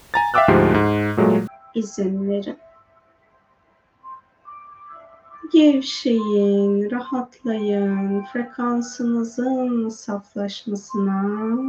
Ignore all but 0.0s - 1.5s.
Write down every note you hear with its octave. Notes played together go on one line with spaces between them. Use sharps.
G#5 A#5 A6
E5 F5 G5 D6 E6 F#6
D2 G#2 F3 G4 C7
G#2
A#2 F#3 G#3 A3